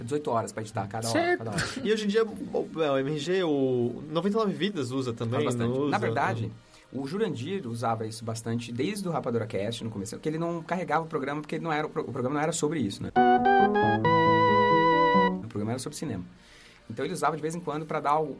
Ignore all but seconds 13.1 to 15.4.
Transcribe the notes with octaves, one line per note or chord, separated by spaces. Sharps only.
B3 F#4 F#5
B3
G4 G5
G#3
G#4 G#5
A2
E3 B4 B5
A2
G#3
E3
D4
F#3